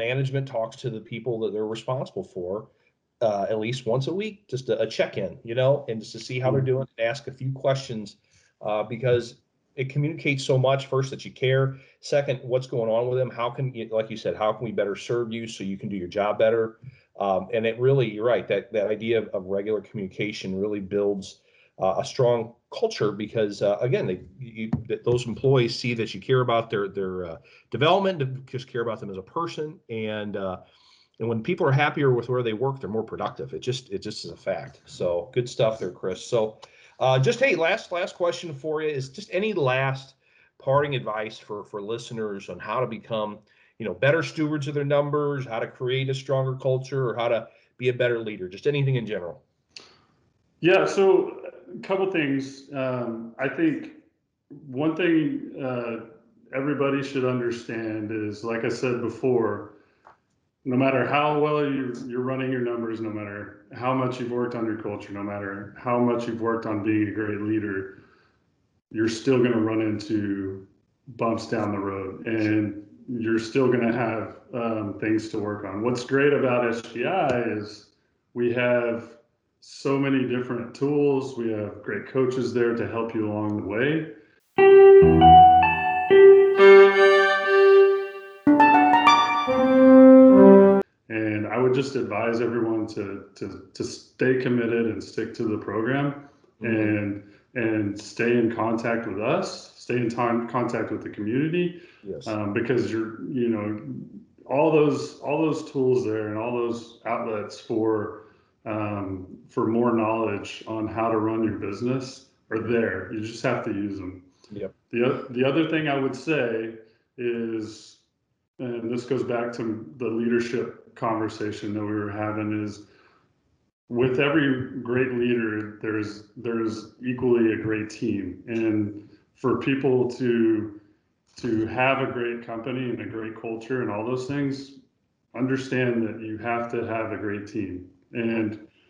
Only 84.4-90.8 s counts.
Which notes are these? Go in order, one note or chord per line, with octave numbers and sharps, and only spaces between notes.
G4
E2
F#5
A5
G4
G3 G4
D5 G5
G4
D4
A5
F#5
A#5
D6
C4
G3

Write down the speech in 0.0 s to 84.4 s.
Management talks to the people that they're responsible for. Uh, at least once a week, just a, a check-in, you know, and just to see how they're mm-hmm. doing, and ask a few questions uh, because it communicates so much first that you care second what's going on with them how can you like you said how can we better serve you so you can do your job better um, and it really you're right that that idea of, of regular communication really builds uh, a strong culture because uh, again they you, those employees see that you care about their their uh, development just care about them as a person and uh, and when people are happier with where they work they're more productive it just it just is a fact so good stuff there chris so uh, just hey, last last question for you is just any last parting advice for for listeners on how to become you know better stewards of their numbers, how to create a stronger culture, or how to be a better leader. Just anything in general. Yeah. So couple things. Um, I think one thing uh, everybody should understand is, like I said before, no matter how well you're, you're running your numbers, no matter how much you've worked on your culture, no matter how much you've worked on being a great leader, you're still going to run into bumps down the road and you're still going to have um, things to work on. What's great about SGI is we have so many different tools. We have great coaches there to help you along the way.